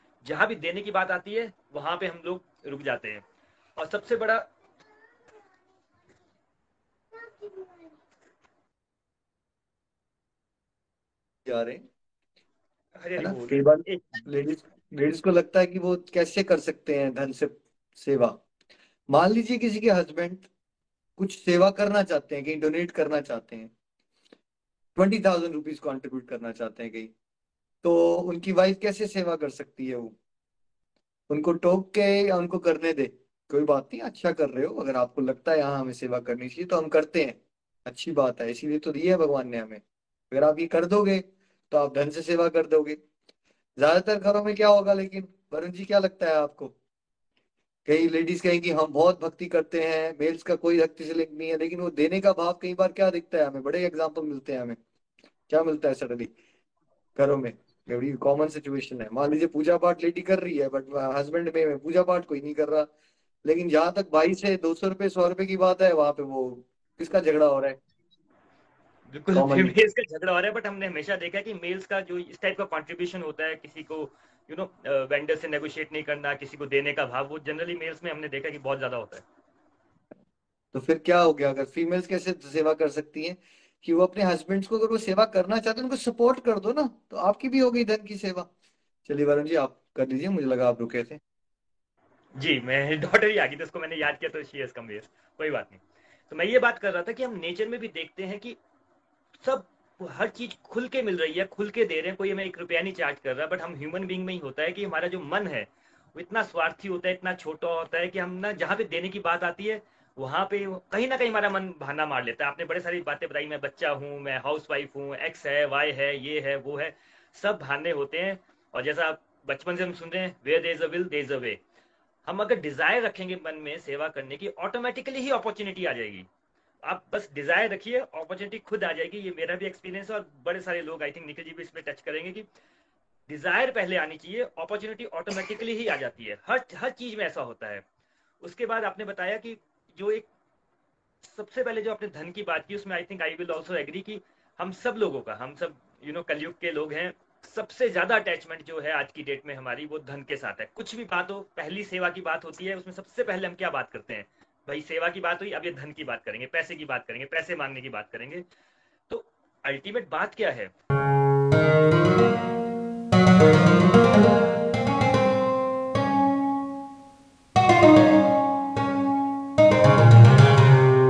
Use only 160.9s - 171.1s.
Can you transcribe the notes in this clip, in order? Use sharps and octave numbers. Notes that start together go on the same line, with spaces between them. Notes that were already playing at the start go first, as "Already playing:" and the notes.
Already playing: C#3
D#3
F3
F#3
A#3
F#3
F#3
D#3
F3
F3
F#3
A#3
C4
G#3
A#3
C4
C#4
C4
C4
C#4
F#4
F4
D#4
C#4
C#4
D#4
C4
C#3
A#2
A#2
C3
C#3
C3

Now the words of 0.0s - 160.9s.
जहाँ भी देने की बात आती है, वहाँ पे हम लोग रुक जाते हैं। और सबसे बड़ा जा रहे है। कई बार लेडीज़ लेडीज़ को लगता है कि वो कैसे कर सकते हैं धन से सेवा। मान लीजिए किसी के हस्बैंड कुछ सेवा करना चाहते हैं कहीं डोनेट करना चाहते हैं ट्वेंटी थाउज़ेंड रुपीज़ कॉन्ट्रीब्यूट करना चाहते हैं कहीं तो उनकी वाइफ कैसे सेवा कर सकती है वो? उनको टोक के या उनको करने दे? कोई बात नहीं अच्छा कर रहे हो अगर आपको लगता है यहाँ हमें सेवा करनी चाहिए तो हम करते हैं। अच्छी बात है इसीलिए तो दिया है भगवान ने हमें। अगर आप ये कर दोगे तो आप धन से सेवा कर दोगे। ज़्यादातर घरों में क्या होगा लेकिन, वरुण जी क्या लगता है आपको? कई लेडीज़ कहेंगी, हम बहुत भक्ति करते हैं मेल्स का कोई भक्ति से लिंक नहीं है। लेकिन वो देने का भाव कई बार क्या दिखता है हमें? बड़े एग्ज़ाम्पल मिलते हैं हमें। क्या मिलता है सडनली घरों में। बड़ी कॉमन सिचुएशन है। मान लीजिए पूजा पाठ लेडी कर रही है बट हस्बैंड में पूजा पाठ कोई नहीं कर रहा। लेकिन जहाँ तक भाई से दो सौ रुपए सौ रुपए की बात है, वहाँ पे वो किसका झगड़ा हो रहा है? बिल्कुल मेल्स का झगड़ा हो रहा है बट हमने हमेशा देखा है कि मेल्स का जो इस टाइप का कंट्रीब्यूशन होता है किसी को यू नो वेंडर से नेगोशिएट नहीं करना किसी को देने का भाव वो जनरली मेल्स में हमने देखा कि बहुत ज़्यादा होता है। तो फिर क्या हो गया? अगर फीमेल्स कैसे सेवा कर सकती हैं? कि वो अपने हस्बैंड को अगर वो सेवा करना चाहते हैं उनको सपोर्ट कर दो ना तो आपकी भी हो गई धन की सेवा। चलिए वरुण जी आप कर लीजिए मुझे लगा आप रुके थे। जी मैं डॉटर ही आ गई तो उसको मैंने याद किया तो शी कम कोई बात नहीं। तो मैं ये बात कर रहा था कि हम नेचर में भी देखते हैं कि सब, हर चीज़ खुल के मिल रही है, खुल के दे रहे हैं, कोई हमें एक रुपया नहीं चार्ज कर रहा बट हम ह्यूमन बींग में ही होता है कि हमारा जो मन है, वो इतना स्वार्थी होता है, इतना छोटा होता है कि हम ना, जहाँ पे देने की बात आती है, वहाँ पे कहीं ना कहीं हमारा मन बहाना मार लेता है। आपने बड़े सारी बातें बताई, मैं बच्चा हूँ, मैं हाउस वाइफ हूँ एक्स है वाई है, ये है, वो है, सब बहाने होते हैं। और जैसा आप बचपन से हम सुन रहे हैं वे देज अ विल दे देज अ वे हम अगर डिज़ायर रखेंगे मन में सेवा करने की ऑटोमेटिकली ही अपॉर्चुनिटी आ जाएगी। आप बस डिज़ायर रखिए अपॉर्चुनिटी खुद आ जाएगी, ये मेरा भी एक्सपीरियंस है और बड़े सारे लोग आई थिंक निखिल जी भी इसमें टच करेंगे कि डिज़ायर पहले आनी चाहिए अपॉर्चुनिटी ऑटोमेटिकली ही आ जाती है। हर हर चीज़ में ऐसा होता है। उसके बाद आपने बताया कि जो एक सबसे पहले जो आपने धन की बात की, उसमें I think I will also agree कि हम सब लोगों का, हम सब यू नो कलयुग के लोग हैं, सबसे ज़्यादा अटैचमेंट जो है आज की डेट में हमारी, वो धन के साथ है। कुछ भी बात हो, पहली सेवा की बात होती है, उसमें सबसे पहले हम क्या बात करते हैं? भाई, सेवा की बात हुई, अब ये धन की बात करेंगे, पैसे की बात करेंगे, पैसे मांगने की बात करेंगे। तो अल्टीमेट बात क्या है?